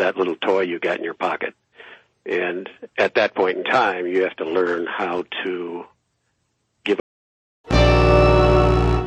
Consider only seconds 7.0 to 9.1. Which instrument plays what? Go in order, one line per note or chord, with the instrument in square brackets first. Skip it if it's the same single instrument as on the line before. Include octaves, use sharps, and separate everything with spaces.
[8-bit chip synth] A#1 [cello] D#3 F#4 [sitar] C4 D5 [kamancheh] A#4 E6